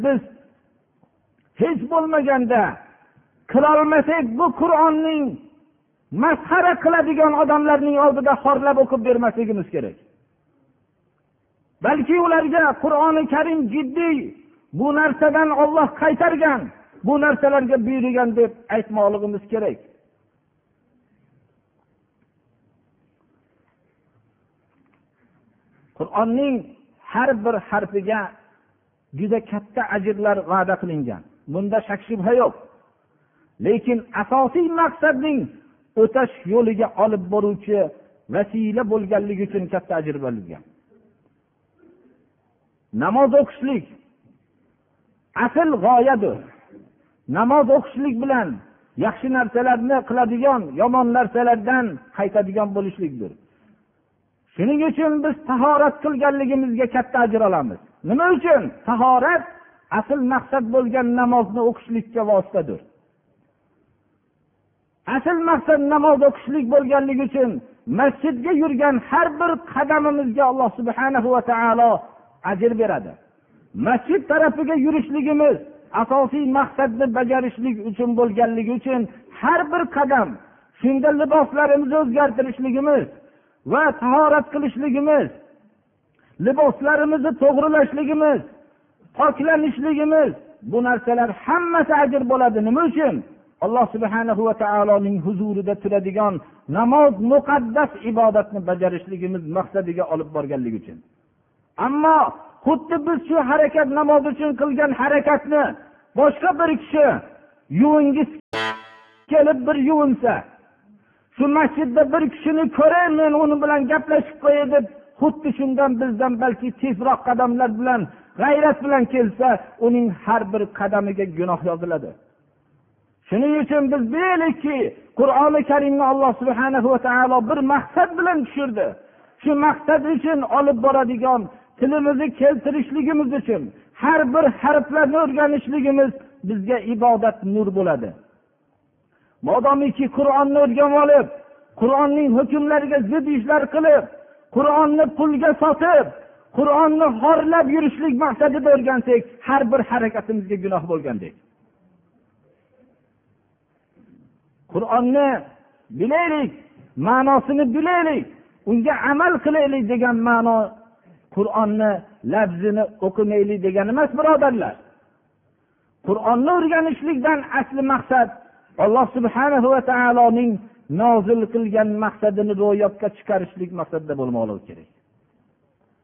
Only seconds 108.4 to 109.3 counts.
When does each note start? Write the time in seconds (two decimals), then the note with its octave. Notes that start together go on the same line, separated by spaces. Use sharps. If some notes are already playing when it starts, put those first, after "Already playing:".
108.53 A2 A3